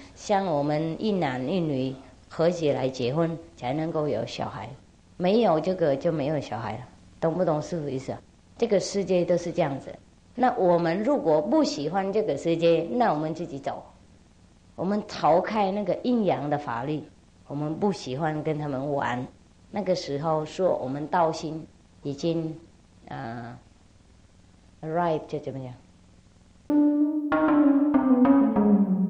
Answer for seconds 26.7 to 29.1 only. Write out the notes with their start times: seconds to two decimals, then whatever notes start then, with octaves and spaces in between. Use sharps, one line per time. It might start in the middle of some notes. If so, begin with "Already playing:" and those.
Already playing: D4
27.01 D#4
27.16 D4
27.32 D#4
27.48 D4
27.63 C#4
27.79 D4
27.94 C4
28.10 B3
28.25 C#4
28.41 A3
28.56 G#3
28.72 G3
28.88 F#3